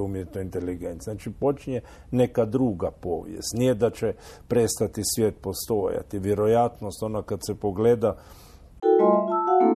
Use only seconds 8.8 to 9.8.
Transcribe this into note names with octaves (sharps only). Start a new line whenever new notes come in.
E4 F#4 A4 A#4 G5
G3 A3 F4 D#5 G#5 C6
E5
F4 A5 E6
F#4 F5 F#5
A3 A#3 C4 D4 E4 A4